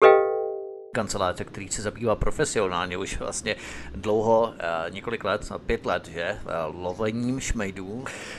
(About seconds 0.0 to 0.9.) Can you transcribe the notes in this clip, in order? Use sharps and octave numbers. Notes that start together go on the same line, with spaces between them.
G4 A4 B4 D#5 F5 G5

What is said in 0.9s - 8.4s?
kanceláře, který se zabývá profesionálně už vlastně dlouho, eh, několik let, pět let, že, eh, lovením šmejdů.